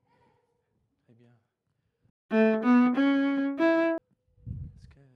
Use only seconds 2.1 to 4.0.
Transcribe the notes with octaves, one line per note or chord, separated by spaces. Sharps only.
A3
B3
C#4
E4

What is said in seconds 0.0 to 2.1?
Très bien.